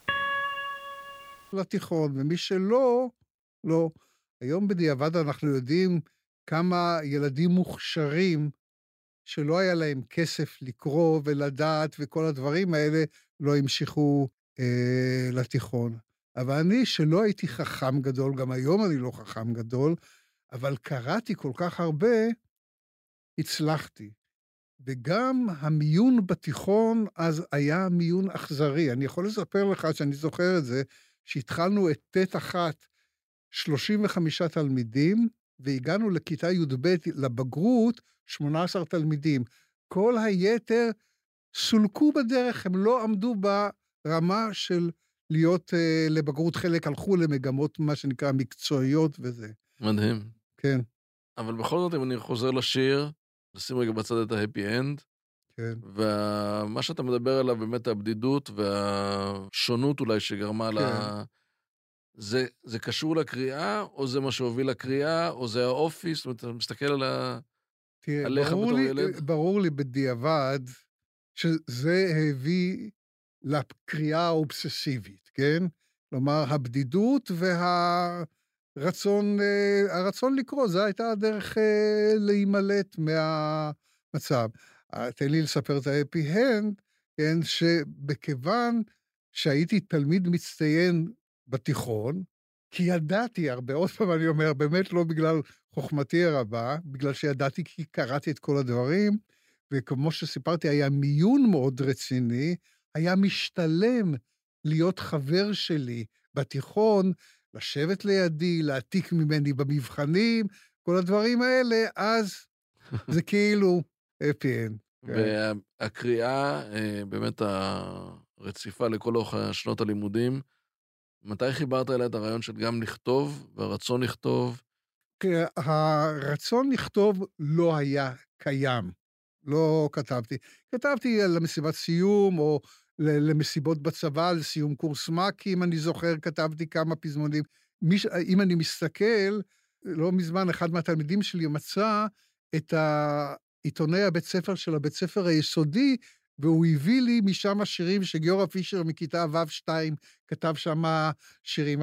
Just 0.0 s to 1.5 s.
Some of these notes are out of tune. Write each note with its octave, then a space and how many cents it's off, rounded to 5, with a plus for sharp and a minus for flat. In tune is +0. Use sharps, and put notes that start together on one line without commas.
C#5 +15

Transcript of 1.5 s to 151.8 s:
לתיכון, ומי שלא, לא. היום בדיעבד אנחנו יודעים כמה ילדים מוכשרים שלא היה להם כסף לקרוא ולדעת וכל הדברים האלה, לא המשיכו אה, לתיכון. אבל אני, שלא הייתי חכם גדול, גם היום אני לא חכם גדול, אבל קראתי כל כך הרבה, הצלחתי. וגם המיון בתיכון אז היה מיון אכזרי. אני יכול לספר לך שאני זוכר את זה, שהתחלנו את ט' אחת, 35 תלמידים, והגענו לכיתה י"ב, לבגרות, 18 תלמידים. כל היתר סולקו בדרך, הם לא עמדו ברמה של להיות uh, לבגרות, חלק הלכו למגמות, מה שנקרא, מקצועיות וזה. מדהים. כן. אבל בכל זאת, אם אני חוזר לשיר, נשים רגע בצד את ההפי אנד, כן. ומה שאתה מדבר עליו, באמת הבדידות והשונות אולי שגרמה כן. ל... זה, זה קשור לקריאה, או זה מה שהוביל לקריאה, או זה האופי? זאת אומרת, אתה מסתכל על ה... תראה, עליך ברור בתור לי, ילד? ברור לי בדיעבד שזה הביא לקריאה האובססיבית, כן? כלומר, הבדידות והרצון אה, הרצון לקרוא, זו הייתה הדרך אה, להימלט מהמצב. אה, תן לי לספר את האפי-הנד, כן, שבכיוון שהייתי תלמיד מצטיין בתיכון, כי ידעתי הרבה, עוד פעם אני אומר, באמת לא בגלל חוכמתי הרבה, בגלל שידעתי כי קראתי את כל הדברים, וכמו שסיפרתי, היה מיון מאוד רציני, היה משתלם להיות חבר שלי בתיכון, לשבת לידי, להעתיק ממני במבחנים, כל הדברים האלה, אז זה כאילו הפי אנד. כן. והקריאה, אה, באמת הרציפה לכל אורך שנות הלימודים, מתי חיברת אליה את הרעיון של גם לכתוב, והרצון לכתוב? הרצון לכתוב לא היה קיים. לא כתבתי. כתבתי על מסיבת סיום, או למסיבות בצבא, לסיום קורס מ"כי, אם אני זוכר, כתבתי כמה פזמונים. מיש, אם אני מסתכל, לא מזמן אחד מהתלמידים שלי מצא את עיתוני הבית ספר של הבית ספר היסודי, והוא הביא לי משם שירים שגיורא פישר מכיתה ו'2 כתב שם שירים.